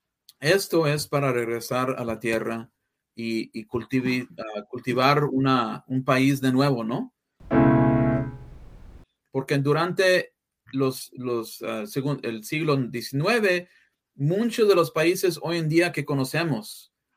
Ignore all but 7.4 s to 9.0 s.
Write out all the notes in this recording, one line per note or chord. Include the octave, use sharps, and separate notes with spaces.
C#2 B2 A3 C#4 E4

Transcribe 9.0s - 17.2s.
Porque durante uh, el siglo XIX, muchos de los países hoy en día que conocemos,